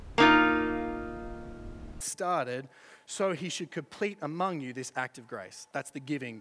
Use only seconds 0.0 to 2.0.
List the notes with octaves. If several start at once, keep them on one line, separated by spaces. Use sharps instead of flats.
A#3 D#4 F4